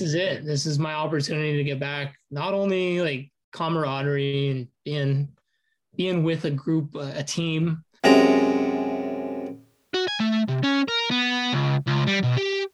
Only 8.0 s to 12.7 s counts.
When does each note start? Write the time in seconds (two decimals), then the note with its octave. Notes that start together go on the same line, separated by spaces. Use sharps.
8.04 F#2 C3 G#3 A#5
9.94 F#4
10.08 G#5
10.20 A3
10.49 C3
10.64 C#4
10.88 A#4
11.11 B3
11.53 C#2
11.87 C#2
12.07 G3
12.24 B2
12.37 G4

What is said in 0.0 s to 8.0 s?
is it. This is my opportunity to get back not only like camaraderie and being being with a group, a team,